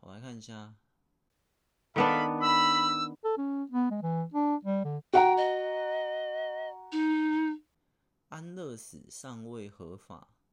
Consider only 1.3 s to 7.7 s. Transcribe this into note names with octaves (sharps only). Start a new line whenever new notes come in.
D#3 B3 D4 A4 F5 B5
B5 E6
A4
C#4
B3
G#3
E3
D4
G3
D3
F#4 F#5 G5 A#5
D#5
D#4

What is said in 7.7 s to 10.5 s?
安乐死尚未合法，